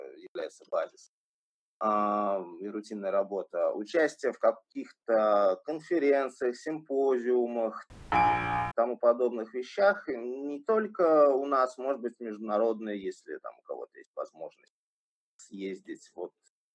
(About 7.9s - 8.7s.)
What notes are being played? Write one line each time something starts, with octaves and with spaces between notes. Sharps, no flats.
A#1 G#5 D7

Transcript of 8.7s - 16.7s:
тому подобных вещах, не только у нас, может быть, международные, если там у кого-то есть возможность съездить, вот